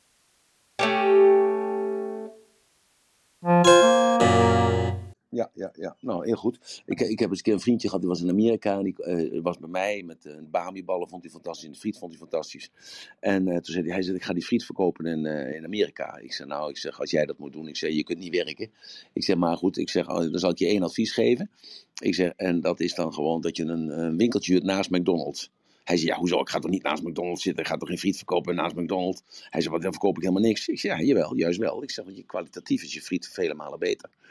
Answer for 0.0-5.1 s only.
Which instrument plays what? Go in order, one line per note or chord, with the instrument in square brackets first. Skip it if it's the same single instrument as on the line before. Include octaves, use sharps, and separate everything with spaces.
[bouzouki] A3 C#4 G4
[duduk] F3
[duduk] F4 [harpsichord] C5 G#5
[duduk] A#3
[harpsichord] F#2 A#2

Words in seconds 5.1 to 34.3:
Ja, ja, ja. Nou, heel goed. Ik, ik heb eens een vriendje gehad, die was in Amerika. Die eh, was bij mij met een uh, Bami-ballen, vond hij fantastisch. En de friet vond hij fantastisch. En eh, toen zei hij, hij zei, ik ga die friet verkopen in, in Amerika. Ik zeg, nou, ik zeg, als jij dat moet doen. Ik zeg, je kunt niet werken. Ik zeg, maar goed, ik zeg, oh, dan zal ik je één advies geven. Ik zeg, en dat is dan gewoon dat je een, een winkeltje huurt naast McDonald's. Hij zei, ja, hoezo? Ik ga toch niet naast McDonald's zitten? Ik ga toch geen friet verkopen naast McDonald's? Hij zei, wat, dan verkoop ik helemaal niks. Ik zei, ja, jawel, juist wel. Ik zeg, want je kwalitatief is je friet vele malen beter.